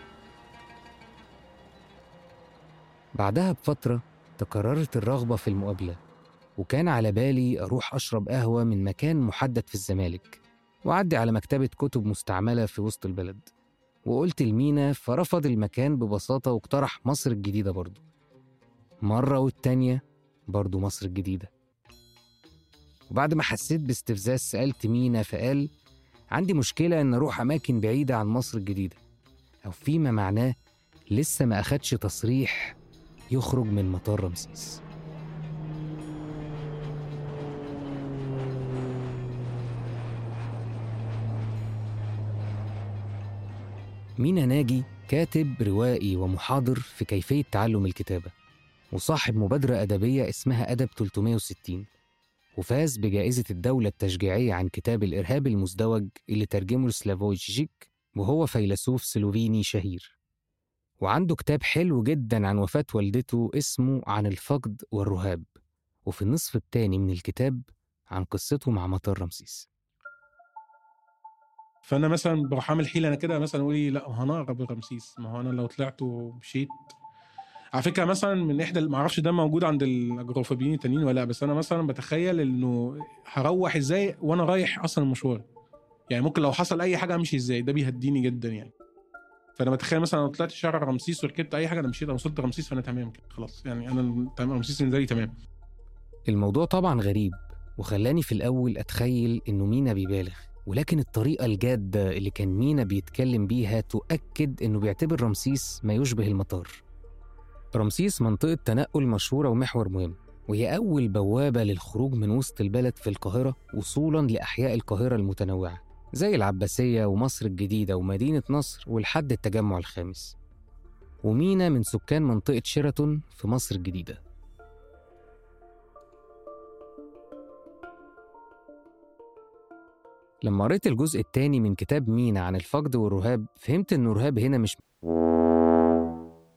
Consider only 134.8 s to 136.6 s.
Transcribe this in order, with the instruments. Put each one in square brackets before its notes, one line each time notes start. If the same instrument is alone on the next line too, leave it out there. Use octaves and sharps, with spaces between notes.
[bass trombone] E2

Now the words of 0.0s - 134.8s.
بعدها بفترة تكررت الرغبة في المقابلة وكان على بالي أروح أشرب قهوة من مكان محدد في الزمالك. وأعدي على مكتبة كتب مستعملة في وسط البلد. وقلت لمينا فرفض المكان ببساطة واقترح مصر الجديدة برضه مرة والتانية برضه مصر الجديدة. وبعد ما حسيت باستفزاز سألت مينا فقال عندي مشكلة إن أروح أماكن بعيدة عن مصر الجديدة. أو فيما معناه لسه ما أخدش تصريح يخرج من مطار رمسيس. مينا ناجي كاتب روائي ومحاضر في كيفية تعلم الكتابة وصاحب مبادرة أدبية اسمها أدب 360 وفاز بجائزة الدولة التشجيعية عن كتاب الإرهاب المزدوج اللي ترجمه سلافوي جيك وهو فيلسوف سلوفيني شهير. وعنده كتاب حلو جدا عن وفاة والدته اسمه عن الفقد والرهاب وفي النصف الثاني من الكتاب عن قصته مع مطار رمسيس. فأنا مثلا بروح أعمل حيلة أنا كده مثلا أقول إيه، لا هنقرب رمسيس ما هو أنا لو طلعت ومشيت. على فكرة مثلا من إحدى ما أعرفش ده موجود عند الأجروفوبيين التانيين ولا لأ بس أنا مثلا بتخيل إنه هروح إزاي وأنا رايح أصلا المشوار. يعني ممكن لو حصل أي حاجة أمشي إزاي؟ ده بيهديني جدا يعني. فأنا بتخيل مثلا لو طلعت شارع رمسيس وركبت أي حاجة أنا مشيت أنا وصلت رمسيس فأنا تمام كده خلاص. يعني أنا رمسيس بالنسبة لي تمام. الموضوع طبعا غريب وخلاني في الأول أتخيل إنه مينا بيبالغ. ولكن الطريقة الجادة اللي كان مينا بيتكلم بيها تؤكد إنه بيعتبر رمسيس ما يشبه المطار. رمسيس منطقة تنقل مشهورة ومحور مهم وهي أول بوابة للخروج من وسط البلد في القاهرة وصولا لأحياء القاهرة المتنوعة زي العباسية ومصر الجديدة ومدينة نصر ولحد التجمع الخامس. ومينا من سكان منطقة شيراتون في مصر الجديدة. لما قريت الجزء الثاني من كتاب مينا عن الفقد والرهاب فهمت إن الرهاب هنا مش